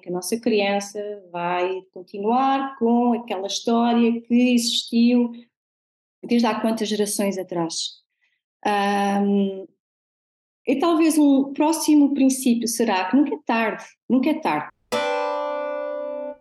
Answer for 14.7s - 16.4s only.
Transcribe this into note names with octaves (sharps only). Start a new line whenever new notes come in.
C4 D4 B4